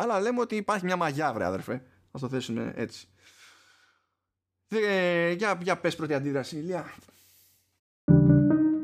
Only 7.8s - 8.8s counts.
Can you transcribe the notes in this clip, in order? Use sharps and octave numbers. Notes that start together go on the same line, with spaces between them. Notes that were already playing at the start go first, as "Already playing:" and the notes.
D#2 C#3 E3 G3 D4
D4
D#4